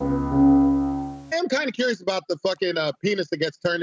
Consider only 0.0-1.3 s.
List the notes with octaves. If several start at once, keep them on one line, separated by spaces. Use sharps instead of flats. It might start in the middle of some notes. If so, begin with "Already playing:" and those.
Already playing: C#2 B3
C#3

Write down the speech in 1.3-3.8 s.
am kind of curious about the fucking uh, penis that gets turned